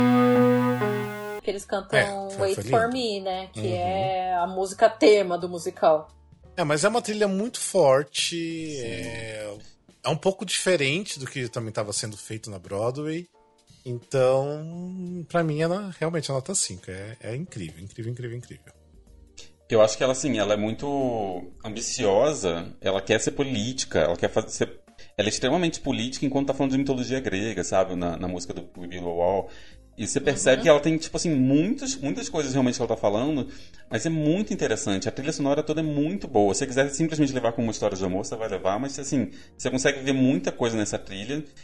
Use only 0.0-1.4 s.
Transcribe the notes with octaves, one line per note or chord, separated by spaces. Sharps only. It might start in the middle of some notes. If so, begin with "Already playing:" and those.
Already playing: B2 B3
B2
G#3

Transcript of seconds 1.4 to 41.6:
Que eles cantam É, foi- Wait foi for. Me, né? Que Uhum. é a música tema do musical. É, mas é uma trilha muito forte. É, é um pouco diferente do que também estava sendo feito na Broadway. Então, pra mim, ela realmente é nota 5. É, é incrível, incrível, incrível, incrível. Eu acho que ela, assim, ela é muito ambiciosa, ela quer ser política, ela quer fazer. Ser... Ela é extremamente política enquanto tá falando de mitologia grega, sabe? Na, na música do We Build a Wall. E você percebe que ela tem, tipo assim, muitas, muitas coisas realmente que ela tá falando, mas é muito interessante. A trilha sonora toda é muito boa. Se você quiser simplesmente levar como uma história de amor, você vai levar, mas assim, você consegue ver muita coisa nessa trilha.